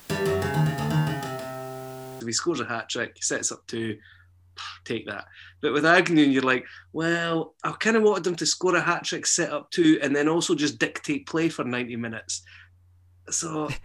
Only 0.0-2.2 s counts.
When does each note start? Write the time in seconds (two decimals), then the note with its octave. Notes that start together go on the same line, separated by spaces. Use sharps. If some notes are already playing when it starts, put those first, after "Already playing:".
0.10 G2 G3
0.25 F#2 F#3
0.42 C#3
0.54 D#2 D#3
0.66 C#3
0.78 D2 D3
0.90 D#2 D#3
1.07 C#3
1.23 C3
1.39 C3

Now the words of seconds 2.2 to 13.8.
If he scores a hat trick, sets up two, take that. But with Agnew, you're like, well, I kind of wanted him to score a hat trick, set up two, and then also just dictate play for 90 minutes. So